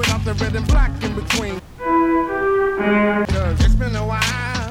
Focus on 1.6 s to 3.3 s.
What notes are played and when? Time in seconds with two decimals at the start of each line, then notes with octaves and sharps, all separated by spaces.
1.80 E4 B4
2.28 G4
2.78 G#3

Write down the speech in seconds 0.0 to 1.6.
without the red and black in between.